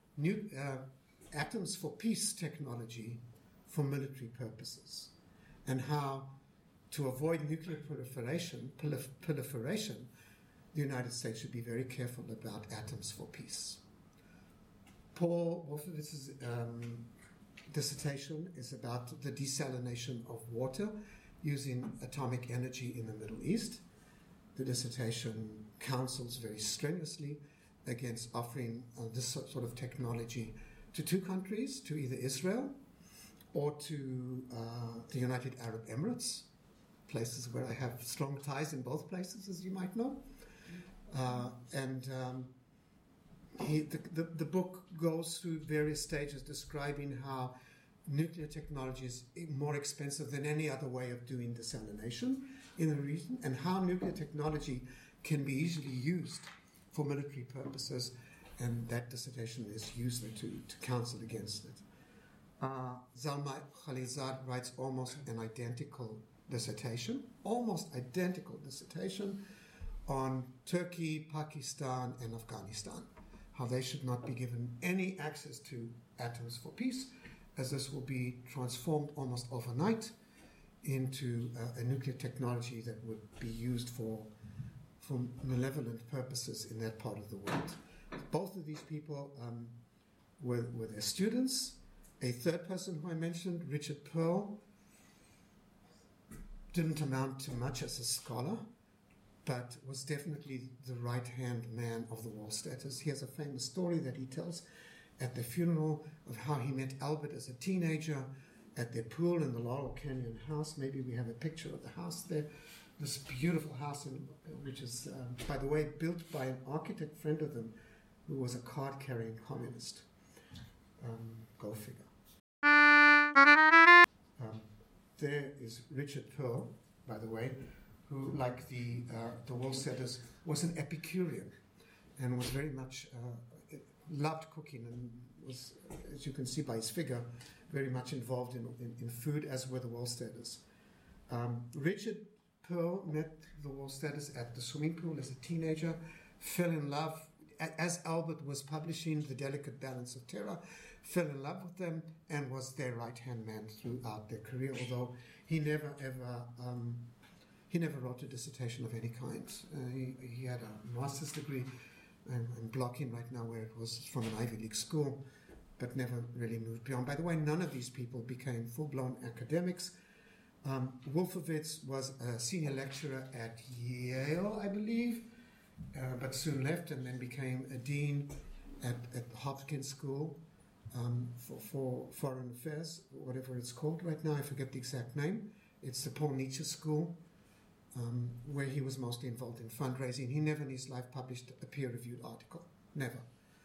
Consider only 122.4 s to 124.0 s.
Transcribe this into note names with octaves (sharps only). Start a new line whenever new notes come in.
D4
C#4
D4
D#4
E4
F4